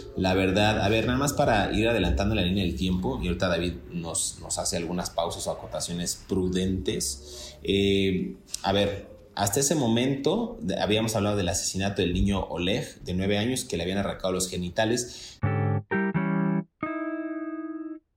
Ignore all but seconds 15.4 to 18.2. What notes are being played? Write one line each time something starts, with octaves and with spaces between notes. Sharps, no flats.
G#2 D3 C#4 G4 A4
G3 E4 G4 A#4
E3 G3 C#4 E4
D#4 E4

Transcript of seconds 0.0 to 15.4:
La verdad, a ver, nada más para ir adelantando la línea del tiempo, y ahorita David nos, nos hace algunas pausas o acotaciones prudentes. Eh, a ver, hasta ese momento habíamos hablado del asesinato del niño Oleg de 9 años que le habían arrancado los genitales.